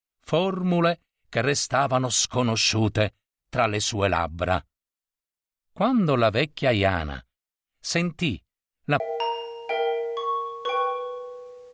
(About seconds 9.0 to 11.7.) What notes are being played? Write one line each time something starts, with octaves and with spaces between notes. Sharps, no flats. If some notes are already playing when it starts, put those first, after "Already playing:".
Already playing: A#4 E5 G5
A#5
A#4 E5 G5
C#6
B4 G5 C#6